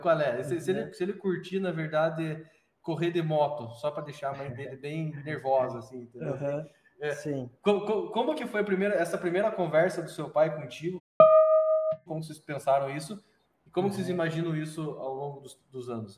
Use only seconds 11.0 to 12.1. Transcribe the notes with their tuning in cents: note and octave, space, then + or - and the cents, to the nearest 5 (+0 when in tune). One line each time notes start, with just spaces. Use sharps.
D#5 +25 D#6 -40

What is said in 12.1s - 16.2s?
Como vocês pensaram isso? E como uhum. vocês imaginam isso ao longo dos, dos anos?